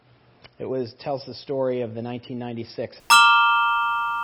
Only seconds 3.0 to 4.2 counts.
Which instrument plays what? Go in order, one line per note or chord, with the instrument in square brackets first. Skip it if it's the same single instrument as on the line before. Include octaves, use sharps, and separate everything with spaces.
[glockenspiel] A#5 D6 F6 E7 G7